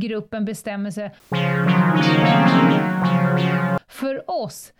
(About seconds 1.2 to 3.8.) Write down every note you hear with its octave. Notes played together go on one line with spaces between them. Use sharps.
C#3 F3
D#3 F#3
D#4
A#3 C#4
A3 C4
F#3 A#3
D#3 F#3
C#3 F3
C#3 F3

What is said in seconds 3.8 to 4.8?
för oss